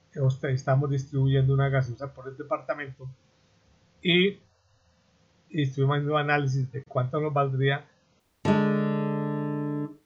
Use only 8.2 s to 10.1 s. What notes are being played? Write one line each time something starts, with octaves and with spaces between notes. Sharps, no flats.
D3 G#3